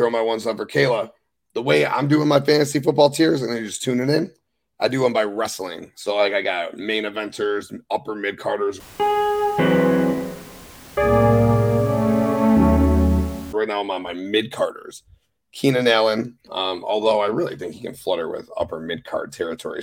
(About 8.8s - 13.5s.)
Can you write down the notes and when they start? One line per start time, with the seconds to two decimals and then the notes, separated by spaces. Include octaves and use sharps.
9.00 G#4
9.58 E3 F#3 G#3 C4 F#4 B4
10.97 C2 A2 A#3 G#4 D5
11.84 A3 C#4
12.56 D#2 F#3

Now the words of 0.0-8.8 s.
Throw my one sub for Kayla. The way I'm doing my fantasy football tiers, and then just tuning in, I do them by wrestling. So, like, I got main eventers, upper mid carders.